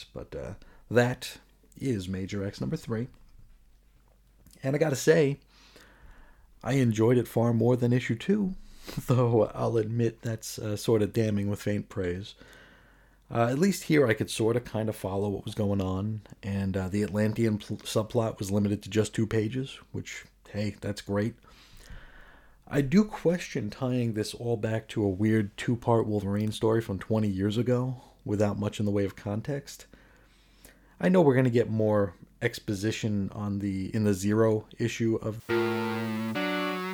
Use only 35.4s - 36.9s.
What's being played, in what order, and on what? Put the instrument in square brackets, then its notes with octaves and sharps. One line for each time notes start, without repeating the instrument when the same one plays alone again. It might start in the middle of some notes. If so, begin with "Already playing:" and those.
[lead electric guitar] A2 [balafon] F4 [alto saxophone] A#4
[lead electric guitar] F#3 [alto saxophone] D4